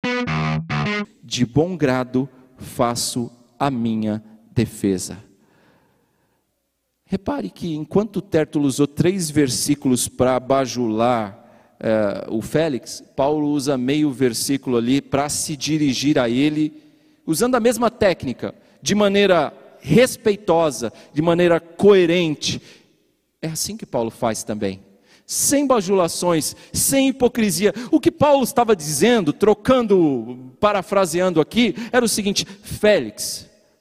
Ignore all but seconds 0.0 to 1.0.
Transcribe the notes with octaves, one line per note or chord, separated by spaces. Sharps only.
B3
D#2
D2
G#3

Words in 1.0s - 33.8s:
de bom grado faço a minha defesa. Repare que enquanto Tértulo usou três versículos para bajular é, o Félix, Paulo usa meio versículo ali para se dirigir a ele, usando a mesma técnica, de maneira respeitosa, de maneira coerente. É assim que Paulo faz também. Sem bajulações, sem hipocrisia. O que Paulo estava dizendo, trocando, parafraseando aqui, era o seguinte: Félix,